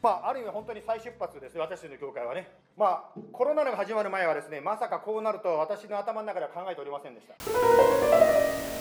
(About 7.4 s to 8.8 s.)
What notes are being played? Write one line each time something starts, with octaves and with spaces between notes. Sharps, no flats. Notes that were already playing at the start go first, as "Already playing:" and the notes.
A4
B4
A#4
B4
C5
C#5
D5
E5
D#5
D5
D#5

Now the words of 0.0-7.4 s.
まあ、ある意味本当に再出発ですね、私たちの教会はね。まあ、コロナが始まる前はですね、まさかこうなると私の頭の中では考えておりませんでした。